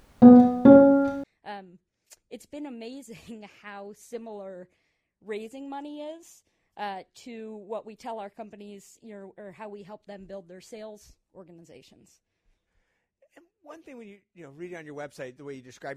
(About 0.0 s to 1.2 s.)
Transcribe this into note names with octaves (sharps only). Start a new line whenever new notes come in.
B3
C#4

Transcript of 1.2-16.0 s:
Um, it's been amazing how similar raising money is uh, to what we tell our companies, you know, or how we help them build their sales organizations. And one thing when you you know reading on your website, the way you describe